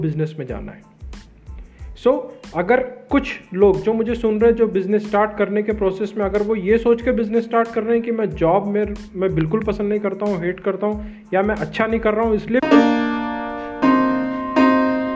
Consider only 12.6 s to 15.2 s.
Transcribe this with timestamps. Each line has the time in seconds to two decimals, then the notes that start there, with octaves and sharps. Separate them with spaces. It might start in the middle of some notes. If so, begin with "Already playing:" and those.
12.62 D#4
12.71 A#3 D4
13.82 C4 D#4
14.56 C4 D#4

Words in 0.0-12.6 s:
बिज़नेस में जाना है। सो so, अगर कुछ लोग जो मुझे सुन रहे हैं जो बिज़नेस स्टार्ट करने के प्रोसेस में अगर वो ये सोच के बिज़नेस स्टार्ट कर रहे हैं कि मैं जॉब में मैं बिल्कुल पसंद नहीं करता हूँ हेट करता हूँ या मैं अच्छा नहीं कर रहा हूँ इसलिए